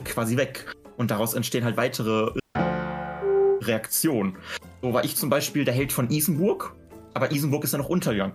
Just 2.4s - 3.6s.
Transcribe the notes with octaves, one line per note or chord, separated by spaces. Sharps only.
D2 F3
G4